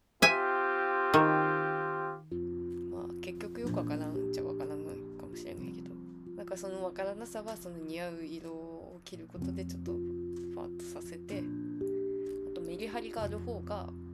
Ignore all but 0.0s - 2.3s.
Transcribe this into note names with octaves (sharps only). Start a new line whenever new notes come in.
C4 F4 G4 E5 G#5
D#3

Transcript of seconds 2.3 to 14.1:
まあ結局よく分からんじゃ分からんのかもしれないけど。なんかその分からなさはその似合う色を着ることでちょっとふわっとさせてメリハリがある方が